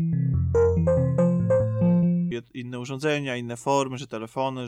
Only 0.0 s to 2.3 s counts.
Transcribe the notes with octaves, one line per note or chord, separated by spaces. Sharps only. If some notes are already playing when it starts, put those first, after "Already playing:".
Already playing: E3
C3
F2
F2 A#4
E3
C5
C3
F3 C5
A2
C5
A2
F3
F3